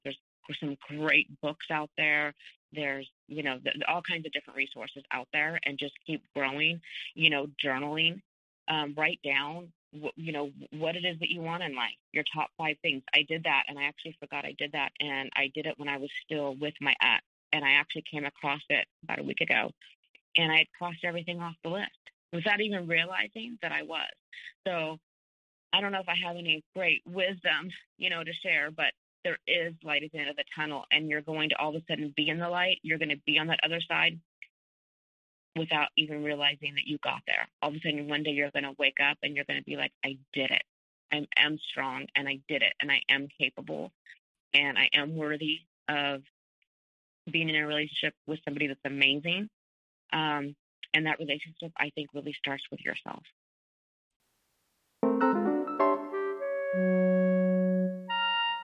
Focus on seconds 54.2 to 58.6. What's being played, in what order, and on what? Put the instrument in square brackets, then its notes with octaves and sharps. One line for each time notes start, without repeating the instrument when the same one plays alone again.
[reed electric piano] A3 C4 A#4
C4 A4 A#5 E6 F#6
G#3 F4
D4 F#4
E6
D4 G4 C#5 E5 A5 C6
[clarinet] G4
C#5
[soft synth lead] F#3
[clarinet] A#5 [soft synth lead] F6